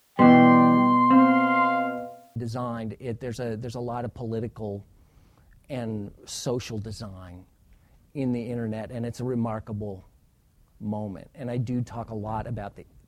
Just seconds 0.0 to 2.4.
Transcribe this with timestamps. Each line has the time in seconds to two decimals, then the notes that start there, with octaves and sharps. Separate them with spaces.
0.19 B2 E3 G3 D5 G5 C6
1.11 C4 F5